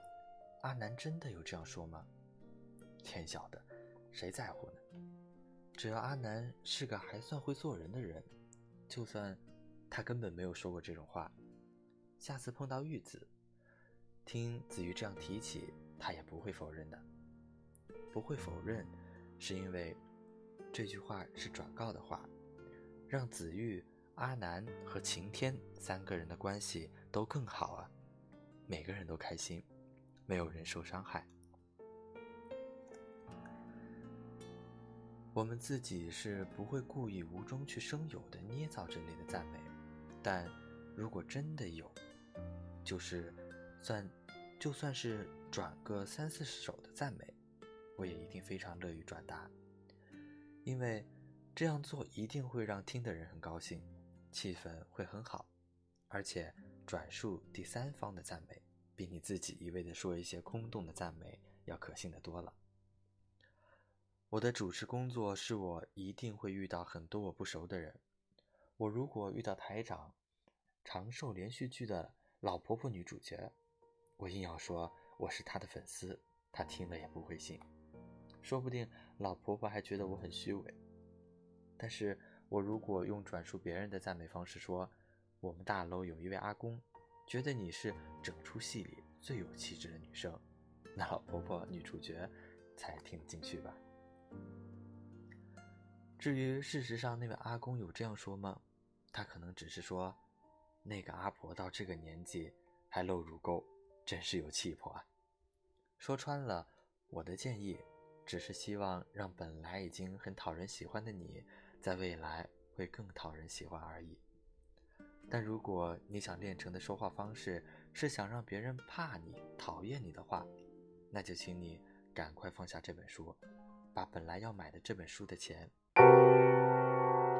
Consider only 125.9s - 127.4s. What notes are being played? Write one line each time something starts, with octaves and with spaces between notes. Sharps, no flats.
C3 F#4 A#4 B4 A5 D7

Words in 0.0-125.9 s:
阿南真的有这样说吗？天晓得，谁在乎呢？只要阿南是个还算会做人的人，就算他根本没有说过这种话，下次碰到玉子，听子玉这样提起，他也不会否认的。不会否认，是因为。”这句话是转告的话，让子玉、阿南和晴天三个人的关系都更好啊，每个人都开心，没有人受伤害。我们自己是不会故意无中去生有的捏造这类的赞美，但如果真的有，就是算就算是转个三四首的赞美，我也一定非常乐于转达。因为这样做一定会让听的人很高兴，气氛会很好，而且转述第三方的赞美，比你自己一味的说一些空洞的赞美要可信的多了。我的主持工作是我一定会遇到很多我不熟的人，我如果遇到台长长寿连续剧的老婆婆女主角，我硬要说我是她的粉丝，她听了也不会信。说不定老婆婆还觉得我很虚伪，但是我如果用转述别人的赞美方式说，我们大楼有一位阿公，觉得你是整出戏里最有气质的女生，那老婆婆女主角才听得进去吧。至于事实上那位阿公有这样说吗？他可能只是说，那个阿婆到这个年纪还露乳沟，真是有气魄啊。说穿了，我的建议。只是希望让本来已经很讨人喜欢的你，在未来会更讨人喜欢而已。但如果你想练成的说话方式是想让别人怕你、讨厌你的话，那就请你赶快放下这本书，把本来要买的这本书的钱